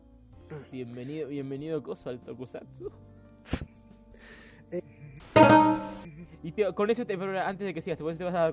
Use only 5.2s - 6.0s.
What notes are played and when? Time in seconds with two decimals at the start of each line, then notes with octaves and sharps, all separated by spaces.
5.36 D#4
5.43 C#4
5.49 D#4